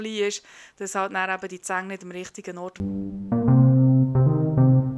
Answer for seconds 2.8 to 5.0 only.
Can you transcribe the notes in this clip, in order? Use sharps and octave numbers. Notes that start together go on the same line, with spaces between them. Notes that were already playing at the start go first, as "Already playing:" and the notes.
Already playing: G2
A#2
C3
C3
D#3
C3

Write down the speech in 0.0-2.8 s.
klein ist, dass halt dann eben die Zähne nicht am richtigen Ort